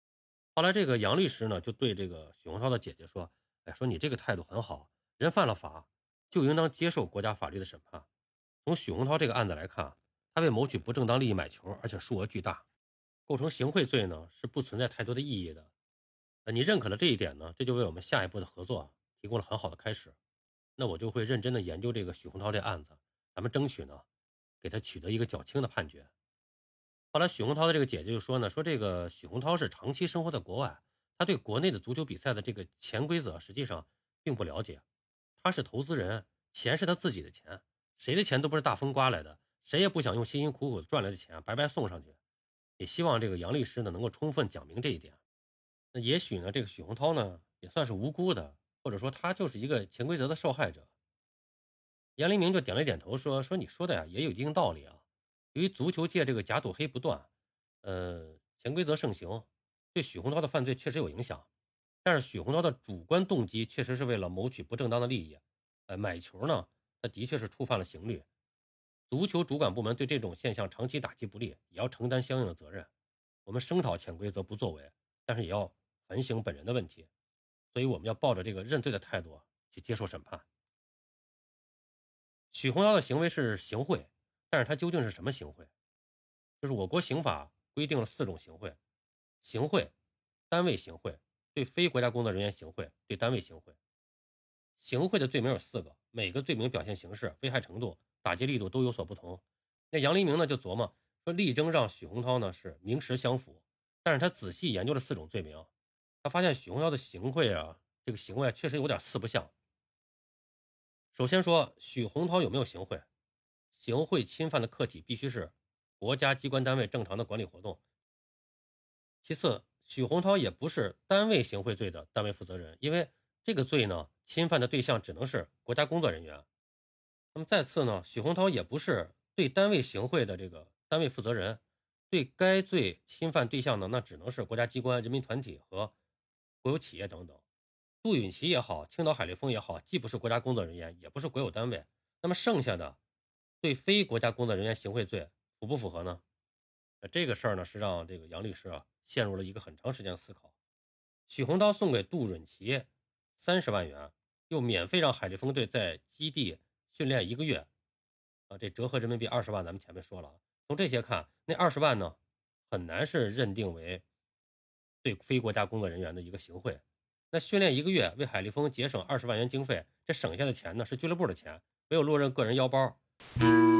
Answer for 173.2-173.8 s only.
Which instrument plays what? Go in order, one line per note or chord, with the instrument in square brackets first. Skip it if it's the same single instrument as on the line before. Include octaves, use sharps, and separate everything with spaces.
[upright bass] B2
[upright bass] A#2 [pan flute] E4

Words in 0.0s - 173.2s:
后来这个杨律师呢，就对这个许洪涛的姐姐说：“哎，说你这个态度很好，人犯了法就应当接受国家法律的审判。从许洪涛这个案子来看，他为谋取不正当利益买球，而且数额巨大，构成行贿罪呢，是不存在太多的意义的。呃，你认可了这一点呢，这就为我们下一步的合作提供了很好的开始。那我就会认真的研究这个许洪涛这案子，咱们争取呢。”给他取得一个较轻的判决。后来，许洪涛的这个姐姐就说呢，说这个许洪涛是长期生活在国外，他对国内的足球比赛的这个潜规则实际上并不了解。他是投资人，钱是他自己的钱，谁的钱都不是大风刮来的，谁也不想用辛辛苦苦赚来的钱白白送上去。也希望这个杨律师呢能够充分讲明这一点。那也许呢，这个许洪涛呢也算是无辜的，或者说他就是一个潜规则的受害者。杨黎明就点了点头，说：“说你说的呀，也有一定道理啊。由于足球界这个假赌黑不断，呃，潜规则盛行，对许洪涛的犯罪确实有影响。但是许洪涛的主观动机确实是为了谋取不正当的利益，呃，买球呢，他的确是触犯了刑律。足球主管部门对这种现象长期打击不力，也要承担相应的责任。我们声讨潜规则不作为，但是也要反省本人的问题。所以我们要抱着这个认罪的态度去接受审判。”许洪涛的行为是行贿，但是他究竟是什么行贿？就是我国刑法规定了四种行贿：行贿、单位行贿、对非国家工作人员行贿、对单位行贿。行贿的罪名有四个，每个罪名表现形式、危害程度、打击力度都有所不同。那杨黎明呢就琢磨说，力争让许洪涛呢是名实相符，但是他仔细研究了四种罪名，他发现许洪涛的行贿啊，这个行为确实有点四不像。首先说许洪涛有没有行贿？行贿侵犯的客体必须是国家机关单位正常的管理活动。其次，许洪涛也不是单位行贿罪的单位负责人，因为这个罪呢，侵犯的对象只能是国家工作人员。那么再次呢，许洪涛也不是对单位行贿的这个单位负责人，对该罪侵犯对象呢，那只能是国家机关、人民团体和国有企业等等。杜允琪也好，青岛海力丰也好，既不是国家工作人员，也不是国有单位。那么剩下的对非国家工作人员行贿罪符不符合呢？那这个事儿呢，是让这个杨律师啊陷入了一个很长时间思考。许洪涛送给杜允琪三十万元，又免费让海力丰队在基地训练一个月，啊，这折合人民币二十万。咱们前面说了，从这些看，那二十万呢，很难是认定为对非国家工作人员的一个行贿。那训练一个月，为海力丰节省二十万元经费，这省下的钱呢是俱乐部的钱，没有落任个人腰包。